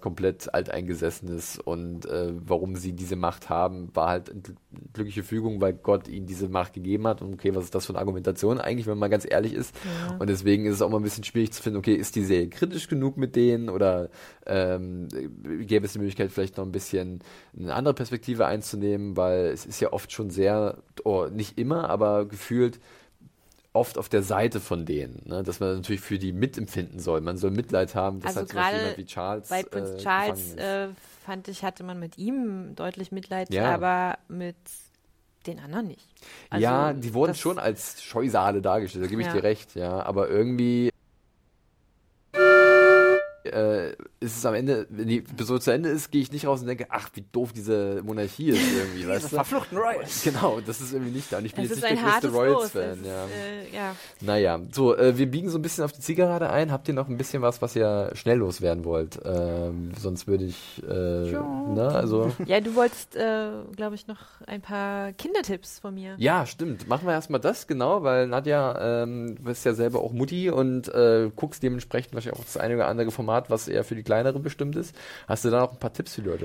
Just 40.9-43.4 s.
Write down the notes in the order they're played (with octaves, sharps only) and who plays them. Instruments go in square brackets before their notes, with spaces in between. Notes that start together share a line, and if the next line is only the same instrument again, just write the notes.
[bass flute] F#4 [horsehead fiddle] D5 [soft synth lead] F6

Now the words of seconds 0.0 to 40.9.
komplett alteingesessenes und äh, warum sie diese Macht haben, war halt eine gl- glückliche Fügung, weil Gott ihnen diese Macht gegeben hat und okay, was ist das für eine Argumentation eigentlich, wenn man ganz ehrlich ist und deswegen ist es auch mal ein bisschen schwierig zu finden, okay, ist die Serie kritisch genug mit denen oder ähm, gäbe es die Möglichkeit, vielleicht noch ein bisschen eine andere Perspektive einzunehmen, weil es ist ja oft schon sehr, oh, nicht immer, aber gefühlt oft auf der Seite von denen, ne? dass man natürlich für die mitempfinden soll. Man soll Mitleid haben, dass Also halt jemand wie Charles Bei Prinz äh, Charles äh, fand ich, hatte man mit ihm deutlich Mitleid, Ja. aber mit den anderen nicht. Also, ja, die wurden schon als Scheusale dargestellt, da gebe ich Ja. dir recht, ja. Aber irgendwie